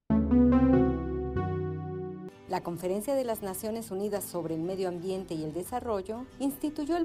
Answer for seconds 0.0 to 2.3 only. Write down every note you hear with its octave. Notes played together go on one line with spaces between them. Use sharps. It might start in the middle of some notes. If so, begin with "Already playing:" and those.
D2 C#3 E3 A3
B3
C4
C#2 C3 E3 F#4
F#2 D#3 F#4